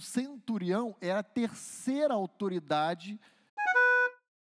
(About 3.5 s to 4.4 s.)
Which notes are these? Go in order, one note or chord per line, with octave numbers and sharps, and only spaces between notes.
G#5
F#5
B4